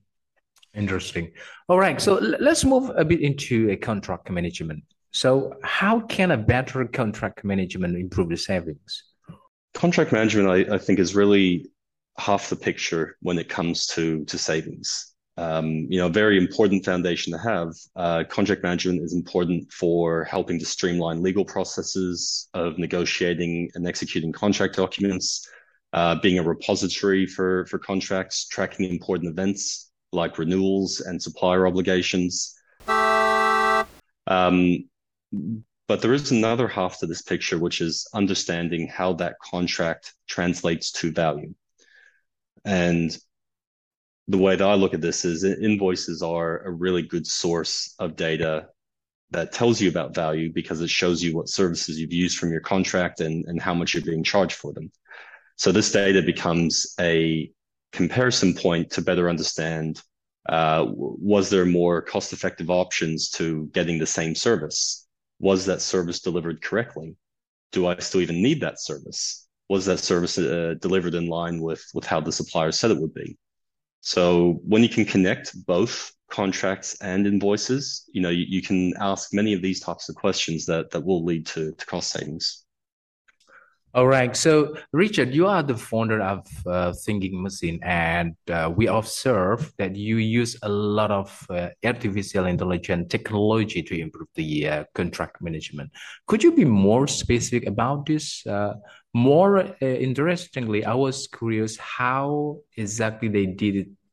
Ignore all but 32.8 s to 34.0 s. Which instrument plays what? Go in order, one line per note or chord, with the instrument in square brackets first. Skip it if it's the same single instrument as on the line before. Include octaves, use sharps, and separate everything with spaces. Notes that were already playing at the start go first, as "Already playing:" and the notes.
[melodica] A3 G4 E5 E6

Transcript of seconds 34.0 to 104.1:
Um, but there is another half to this picture, which is understanding how that contract translates to value. And the way that I look at this is invoices are a really good source of data that tells you about value because it shows you what services you've used from your contract and, and how much you're being charged for them. So this data becomes a comparison point to better understand uh, was there more cost effective options to getting the same service? was that service delivered correctly? Do I still even need that service? Was that service uh, delivered in line with with how the supplier said it would be? So when you can connect both contracts and invoices, you know you, you can ask many of these types of questions that that will lead to to cost savings. All right. So, Richard, you are the founder of uh, Thinking Machine, and uh, we observe that you use a lot of uh, artificial intelligence technology to improve the uh, contract management. Could you be more specific about this? Uh, more uh, interestingly, I was curious how exactly they did it